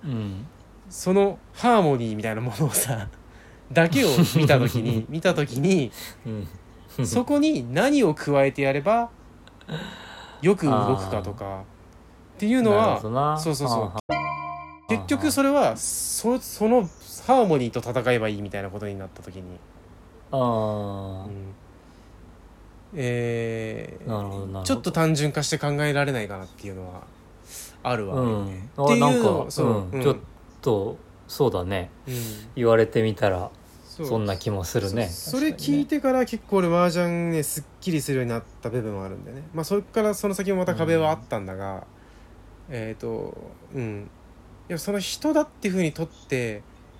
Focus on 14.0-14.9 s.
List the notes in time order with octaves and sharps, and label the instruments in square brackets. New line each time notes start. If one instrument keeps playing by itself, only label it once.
[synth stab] D2 D#4 F5 B5 C6 D7